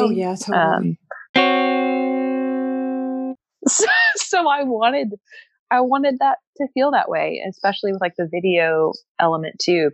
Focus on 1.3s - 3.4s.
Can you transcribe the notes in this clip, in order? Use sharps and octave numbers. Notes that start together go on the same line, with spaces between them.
C4 F#4 C#5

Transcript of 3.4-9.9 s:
so, so, I wanted, I wanted that to feel that way, especially with like the video element too,